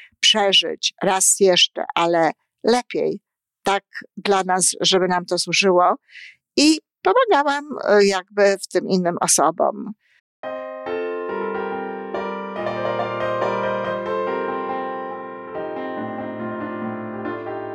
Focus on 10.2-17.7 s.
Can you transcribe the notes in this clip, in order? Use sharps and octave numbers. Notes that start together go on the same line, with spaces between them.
C4 C5 D#5
C4 F4 A4
G3 A#4
A4
G4 A#4
C4
G3 A#4 D5
A#2 D#5
D5
C5
A#4 D5
A#2 D5 F5
C5 D#5
G3 A#4 D5
C5 D#5
F3 C5 D#5
A4 C5
C4 G4 A#4
C4
C4
C4
A4
F3 D#4 G4
C4
A2 D4
C4 D#4
A2 F4
D#4
D4 F4
A2
G4
A3 D4 F4
D#4 G4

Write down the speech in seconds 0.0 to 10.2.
przeżyć raz jeszcze, ale lepiej, tak dla nas, żeby nam to służyło. I pomagałam e, jakby w tym innym osobom.